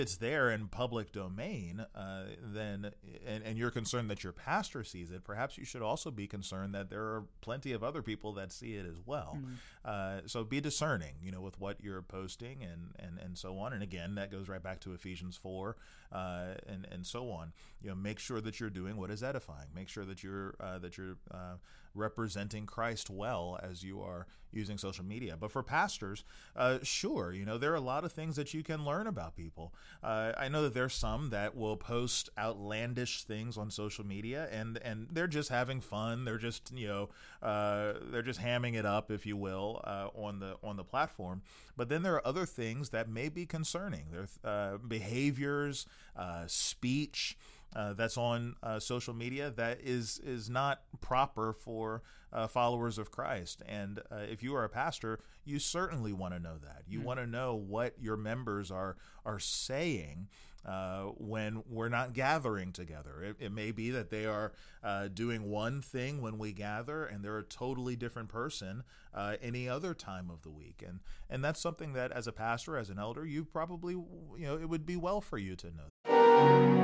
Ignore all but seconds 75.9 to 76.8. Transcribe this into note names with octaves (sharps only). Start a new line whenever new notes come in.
B3 D4 G4 A#4 B4
C#3 F#3 B3